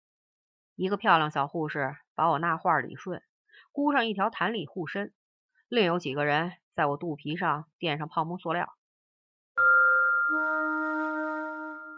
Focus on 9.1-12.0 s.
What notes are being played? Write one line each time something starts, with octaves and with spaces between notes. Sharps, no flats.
C5 D#6 F6
D#4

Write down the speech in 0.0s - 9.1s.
一个漂亮小护士把我纳化理顺，箍上一条弹力护身。另有几个人在我肚皮上垫上泡沫塑料，